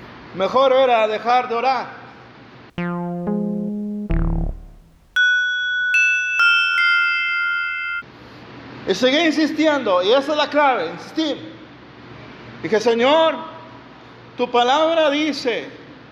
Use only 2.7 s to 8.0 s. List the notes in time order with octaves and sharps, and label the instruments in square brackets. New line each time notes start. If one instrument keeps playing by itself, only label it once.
[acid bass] F3
[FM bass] G#3
[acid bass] D1 [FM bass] E3
[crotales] F#6
E7
F6
C7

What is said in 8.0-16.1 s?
Y seguí insistiendo, y esa es la clave, insistir. Dije, Señor, tu palabra dice